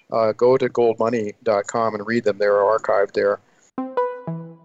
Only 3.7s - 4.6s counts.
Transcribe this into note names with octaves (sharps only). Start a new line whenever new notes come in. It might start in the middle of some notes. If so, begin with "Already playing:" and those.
C4
B4
E3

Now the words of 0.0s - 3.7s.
go to goldmoney.com and read them. They're archived there.